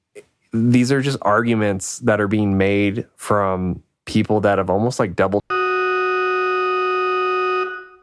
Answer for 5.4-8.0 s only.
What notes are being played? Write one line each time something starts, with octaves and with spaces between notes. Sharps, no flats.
F#4 D#6